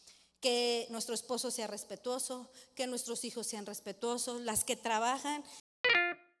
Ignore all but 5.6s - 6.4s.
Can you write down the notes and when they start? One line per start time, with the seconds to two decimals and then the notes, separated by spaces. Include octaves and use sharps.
5.84 B4
5.90 A#4
5.95 F4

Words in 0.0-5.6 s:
Que nuestro esposo sea respetuoso, que nuestros hijos sean respetuosos, las que trabajan,